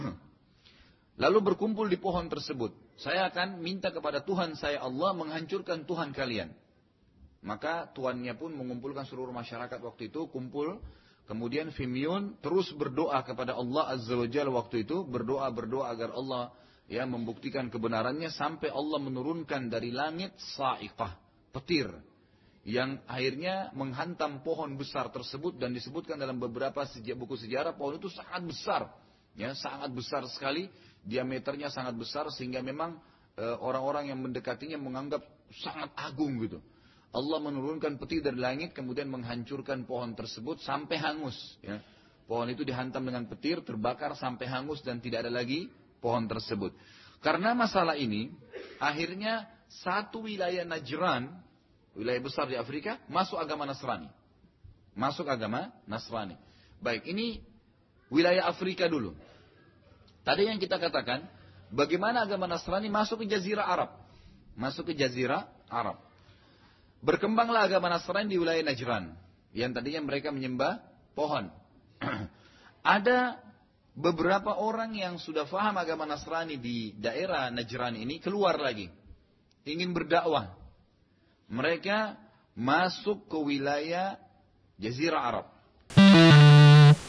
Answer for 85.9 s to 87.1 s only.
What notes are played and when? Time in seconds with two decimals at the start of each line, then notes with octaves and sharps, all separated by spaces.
85.98 G3
86.14 E3
86.30 D3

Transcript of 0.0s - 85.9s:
Lalu berkumpul di pohon tersebut. Saya akan minta kepada Tuhan saya Allah menghancurkan Tuhan kalian. Maka tuannya pun mengumpulkan seluruh masyarakat waktu itu kumpul Kemudian Fimyun terus berdoa kepada Allah Azza wa Jalla waktu itu, berdoa-berdoa agar Allah ya membuktikan kebenarannya sampai Allah menurunkan dari langit sa'iqah, petir yang akhirnya menghantam pohon besar tersebut dan disebutkan dalam beberapa buku sejarah pohon itu sangat besar, ya sangat besar sekali, diameternya sangat besar sehingga memang e, orang-orang yang mendekatinya menganggap sangat agung gitu. Allah menurunkan peti dari langit kemudian menghancurkan pohon tersebut sampai hangus. Ya. Pohon itu dihantam dengan petir, terbakar sampai hangus dan tidak ada lagi pohon tersebut. Karena masalah ini, akhirnya satu wilayah Najran, wilayah besar di Afrika, masuk agama Nasrani. Masuk agama Nasrani. Baik, ini wilayah Afrika dulu. Tadi yang kita katakan, bagaimana agama Nasrani masuk ke Jazirah Arab. Masuk ke Jazirah Arab. Berkembanglah agama Nasrani di wilayah Najran. Yang tadinya mereka menyembah pohon. Ada beberapa orang yang sudah faham agama Nasrani di daerah Najran ini keluar lagi. Ingin berdakwah. Mereka masuk ke wilayah Jazirah Arab.